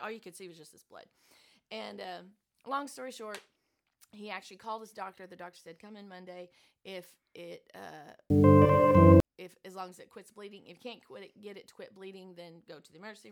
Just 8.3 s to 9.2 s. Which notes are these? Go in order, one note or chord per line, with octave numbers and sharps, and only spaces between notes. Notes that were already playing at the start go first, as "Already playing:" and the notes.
Already playing: G2 D3
C5
D5
C5
F#2 E3 C5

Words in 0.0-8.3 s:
All you could see was just this blood. And uh, long story short, he actually called his doctor. The doctor said, "Come in Monday if it uh,